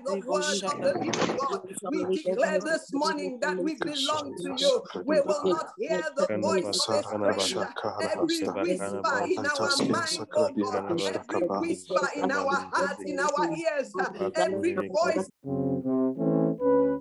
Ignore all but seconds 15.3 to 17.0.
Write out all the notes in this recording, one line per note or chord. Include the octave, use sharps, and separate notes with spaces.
F#2 C#3 C4
C3
E3 A3 C4 C#4
D2 C#4 B4